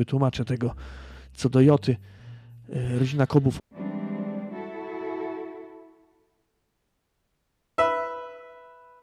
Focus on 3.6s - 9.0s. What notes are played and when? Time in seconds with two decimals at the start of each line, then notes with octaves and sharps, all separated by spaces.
3.75 E3 G3 G#3 C4 D4
4.53 E4 F#4 A4
7.78 B4 E5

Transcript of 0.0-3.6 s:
wytłumaczę tego. Co do Joty, e, rodzina Kobów